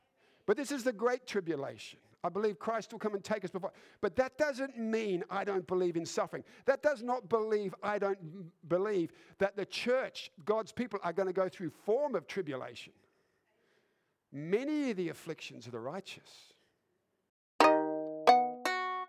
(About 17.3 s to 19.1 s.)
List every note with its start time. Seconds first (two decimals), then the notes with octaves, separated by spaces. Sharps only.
17.60 D#3 G4 D#5
18.27 B3 F#5
18.65 F#4